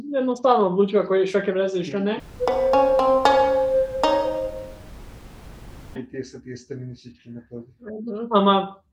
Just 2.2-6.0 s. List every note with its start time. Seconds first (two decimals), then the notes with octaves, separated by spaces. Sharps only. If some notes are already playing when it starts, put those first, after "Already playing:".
2.40 B4
2.47 B3 C5
2.73 C#4
2.99 C4
3.25 C#4 C5
4.03 D#4 C#5
4.23 C5